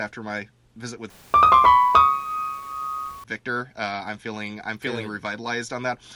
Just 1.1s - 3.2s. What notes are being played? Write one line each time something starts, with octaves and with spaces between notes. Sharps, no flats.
D6
D#6
C6 D6
B5 C#6
C#6 D#6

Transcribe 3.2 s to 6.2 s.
Victor. Uh, I'm feeling I'm feeling Good. revitalized on that.